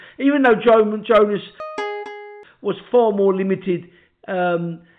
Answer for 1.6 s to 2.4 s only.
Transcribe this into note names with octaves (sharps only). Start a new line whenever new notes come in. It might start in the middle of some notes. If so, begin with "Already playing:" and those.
Already playing: D#5
G#4
G#4